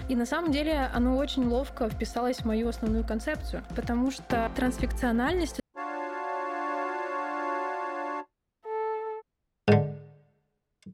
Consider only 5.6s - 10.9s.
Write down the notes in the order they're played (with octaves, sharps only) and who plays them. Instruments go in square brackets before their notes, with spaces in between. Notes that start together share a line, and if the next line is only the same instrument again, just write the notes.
[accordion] D4 F4 F#4 C#5 F5 A5
[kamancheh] A4
[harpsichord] G#2 D3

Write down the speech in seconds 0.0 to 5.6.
И на самом деле оно очень ловко вписалось в мою основную концепцию, потому что трансфикциональность—